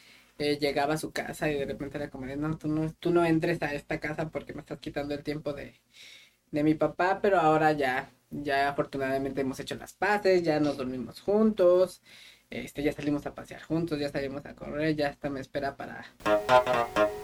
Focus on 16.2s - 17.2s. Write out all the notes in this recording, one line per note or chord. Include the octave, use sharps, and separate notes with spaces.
G#2
B2
B2
A#2
G#2